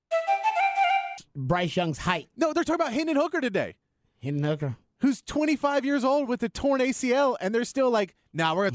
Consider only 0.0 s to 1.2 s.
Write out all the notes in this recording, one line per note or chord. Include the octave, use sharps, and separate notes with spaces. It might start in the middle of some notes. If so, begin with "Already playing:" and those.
E5
G5
A5
F5
G5
G5
F5
G5